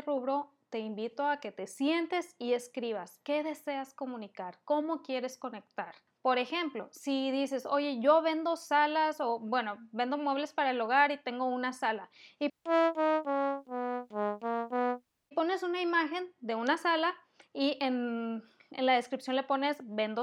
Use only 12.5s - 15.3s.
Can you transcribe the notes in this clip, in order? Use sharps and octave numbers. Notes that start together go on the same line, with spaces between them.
E4
D#4
C#4
B3
G#3
A#3
B3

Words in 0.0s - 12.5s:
rubro, te invito a que te sientes y escribas qué deseas comunicar, cómo quieres conectar. Por ejemplo, si dices, oye, yo vendo salas o, bueno, vendo muebles para el hogar y tengo una sala y